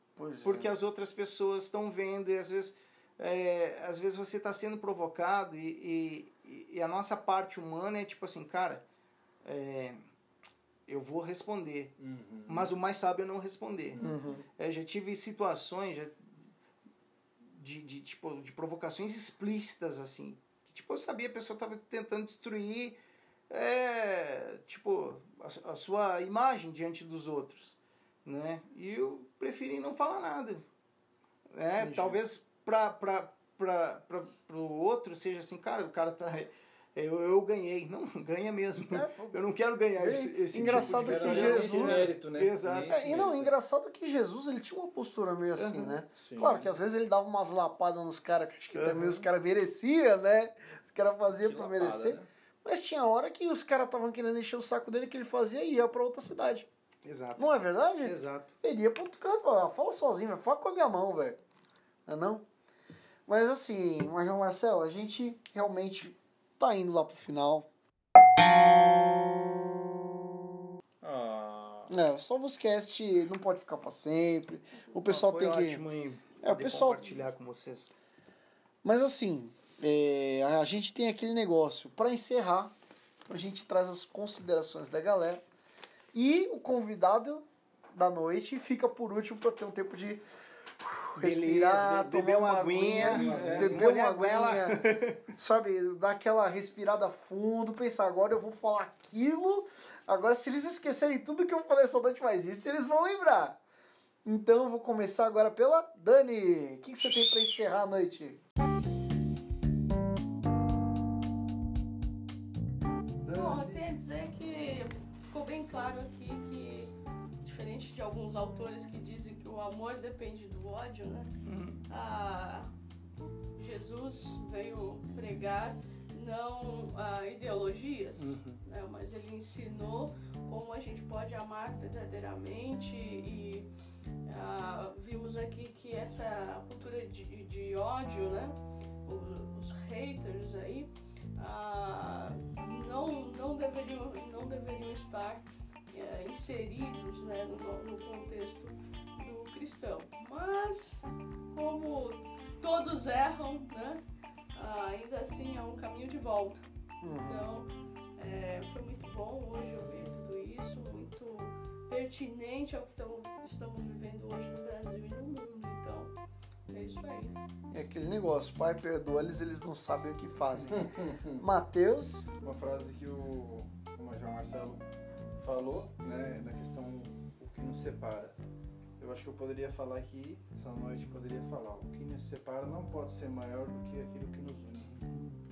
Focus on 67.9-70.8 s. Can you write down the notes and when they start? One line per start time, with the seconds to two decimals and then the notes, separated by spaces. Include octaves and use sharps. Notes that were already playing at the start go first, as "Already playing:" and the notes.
68.15 F#5
68.37 F3 F#3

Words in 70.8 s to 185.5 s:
Ah, É, só vos cast não pode ficar pra sempre. O pessoal Foi tem que. ótimo em É, o pessoal- compartilhar com vocês. Mas assim, é, a gente tem aquele negócio. Pra encerrar, a gente traz as considerações da galera. E o convidado da noite fica por último pra ter um tempo de uh, respirar, Beleza, be- beber tomar uma aguinha, isso, é, beber molhar uma aguinha, sabe, dar aquela respirada fundo, pensar agora eu vou falar aquilo. Agora, se eles esquecerem tudo que eu falei essa noite mais isso, eles vão lembrar. Então eu vou começar agora pela Dani. O que, que você tem pra encerrar a noite? Bom, eu tenho a dizer que ficou bem claro aqui diferente de alguns autores que dizem que o amor depende do ódio, né? Ah, Jesus veio pregar não ah, ideologias, né? mas ele ensinou como a gente pode amar verdadeiramente e ah, vimos aqui que essa cultura de, de ódio, né? os, os haters aí, ah, não, não, deveriam, não deveriam estar eh, inseridos né, no, no contexto do cristão. Mas, como todos erram, né, ah, ainda assim é um caminho de volta. Uhum. Então, é, foi muito bom hoje ouvir tudo isso, muito pertinente ao que tamo- estamos vivendo hoje no Brasil e no mundo. Então, é isso aí. É aquele negócio, pai perdoa eles, eles não sabem o que fazem. Mateus, Uma frase que o, o Major Marcelo falou, né, na questão o que nos separa. Eu acho que eu poderia falar aqui, essa noite poderia falar, o que nos separa não pode ser maior do que aquilo que nos une.